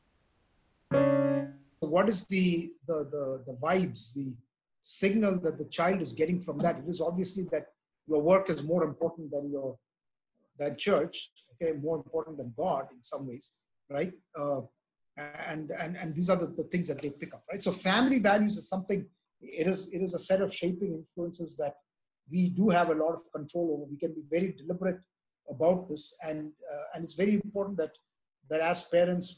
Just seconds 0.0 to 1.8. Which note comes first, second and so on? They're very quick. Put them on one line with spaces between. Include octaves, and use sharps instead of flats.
C#3 C#4 D4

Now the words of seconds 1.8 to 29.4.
what is the, the, the, the vibes, the signal that the child is getting from that? It is obviously that your work is more important than your than church, okay, more important than God in some ways, right? Uh, and and and these are the, the things that they pick up, right? So, family values is something. It is it is a set of shaping influences that we do have a lot of control over. We can be very deliberate about this, and uh, and it's very important that that as parents